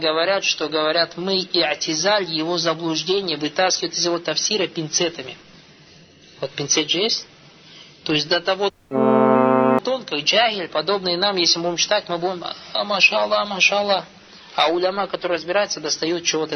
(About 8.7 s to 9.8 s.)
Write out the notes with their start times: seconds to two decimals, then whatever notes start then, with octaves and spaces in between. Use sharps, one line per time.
8.93 C3 A3
9.35 A#3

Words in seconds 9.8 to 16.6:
тонко, джагель, подобные нам, если мы будем читать, мы будем, а машалла, машалла. А уляма, который разбирается, достают чего-то